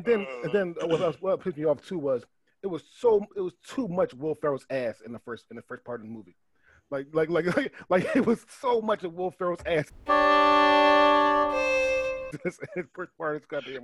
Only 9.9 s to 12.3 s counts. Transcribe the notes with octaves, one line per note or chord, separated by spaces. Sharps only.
D4 G4 C#5 D5
C5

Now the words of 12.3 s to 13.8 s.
in his, in his first part of this goddamn